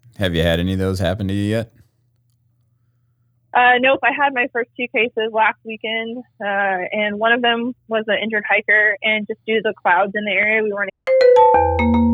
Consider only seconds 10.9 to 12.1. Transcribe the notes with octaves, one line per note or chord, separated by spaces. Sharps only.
C5
B4
A5
E2
A#3
A#3